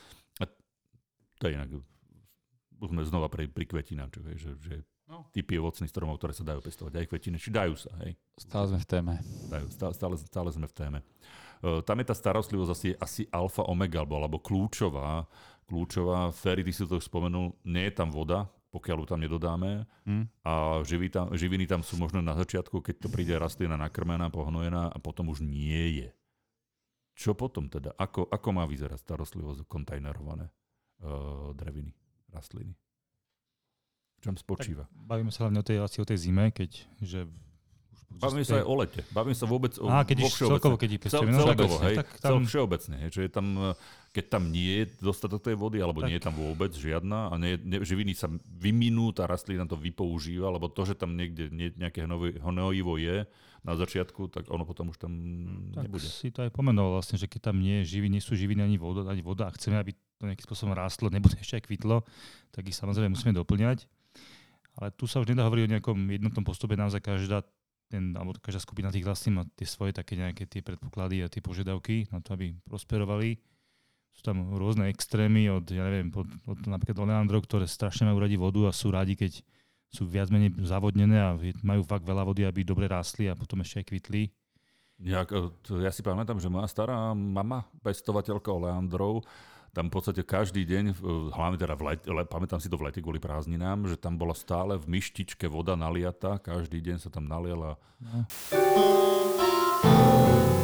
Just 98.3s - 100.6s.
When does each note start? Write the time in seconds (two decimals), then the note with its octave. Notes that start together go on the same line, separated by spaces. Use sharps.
98.52 F#4 G4 D5
98.76 G#3
99.39 E4 F4 A#5
99.83 E1 C3 A3 B3
100.24 F#2 F#4